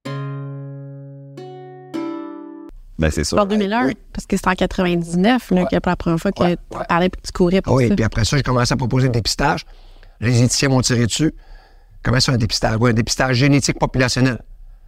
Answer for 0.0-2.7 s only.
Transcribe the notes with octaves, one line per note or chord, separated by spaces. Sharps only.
C#3 D#5 C6
F#4
G3 D4 E4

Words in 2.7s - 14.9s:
Ben, c'est sûr. En 2001, parce que c'était en 99 là, Ouais. que la première fois que Ouais, tu parlais et que tu courais Ah pour oui, ça. puis après ça, j'ai commencé à proposer le dépistage. Les éthiciens m'ont tiré dessus. Comment ça, un dépistage? Oui, un dépistage génétique populationnel.